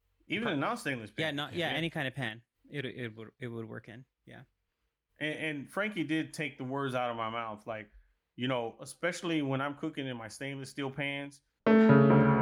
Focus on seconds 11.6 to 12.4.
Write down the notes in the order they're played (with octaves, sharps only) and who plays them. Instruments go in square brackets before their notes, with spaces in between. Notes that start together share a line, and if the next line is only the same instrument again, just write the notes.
[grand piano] A3
C#3
D2